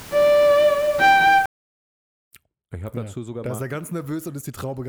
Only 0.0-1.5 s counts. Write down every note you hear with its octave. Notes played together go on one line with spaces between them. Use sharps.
D5
G5